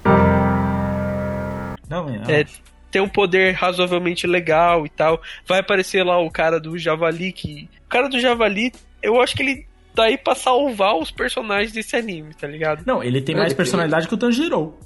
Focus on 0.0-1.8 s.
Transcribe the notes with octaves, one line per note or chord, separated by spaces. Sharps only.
F2 C3 G3 G4 A#4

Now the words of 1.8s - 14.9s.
Não, é, tem um poder razoavelmente legal e tal. Vai aparecer lá o cara do Javali, que. O cara do Javali, eu acho que ele tá aí pra salvar os personagens desse anime, tá ligado? Não, ele tem mais personalidade que o Tanjiro.